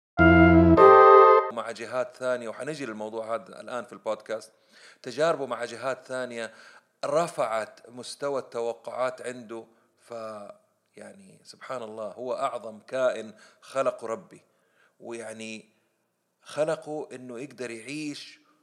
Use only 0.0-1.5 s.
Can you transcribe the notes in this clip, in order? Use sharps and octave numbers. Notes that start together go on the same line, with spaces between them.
F2 E4 F5
G4 A4 C5 D#5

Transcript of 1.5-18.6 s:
مع جهات ثانية وحنجي للموضوع هذا الآن في البودكاست. تجاربه مع جهات ثانية رفعت مستوى التوقعات عنده ف يعني سبحان الله هو أعظم كائن خلقه ربي. ويعني خلقه إنه يقدر يعيش